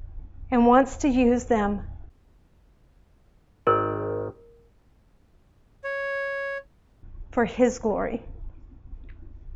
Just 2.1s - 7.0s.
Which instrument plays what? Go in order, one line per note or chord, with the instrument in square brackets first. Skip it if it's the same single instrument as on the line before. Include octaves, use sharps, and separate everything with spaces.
[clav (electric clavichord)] G#1 D#3 D5 [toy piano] A#4
[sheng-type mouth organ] C#5